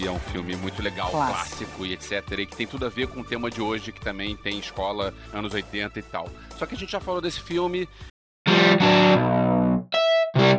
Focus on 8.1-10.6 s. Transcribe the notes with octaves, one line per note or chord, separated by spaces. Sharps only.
F3 G3
F#3 D4
B1
E5
C3 G3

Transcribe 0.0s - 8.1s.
E é um filme muito legal, Clássico. clássico e etc. E que tem tudo a ver com o tema de hoje, que também tem escola, anos 80 e tal. Só que a gente já falou desse filme,